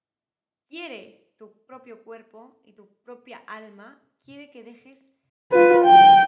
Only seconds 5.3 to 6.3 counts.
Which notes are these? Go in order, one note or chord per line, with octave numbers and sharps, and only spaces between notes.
F4 B4
G5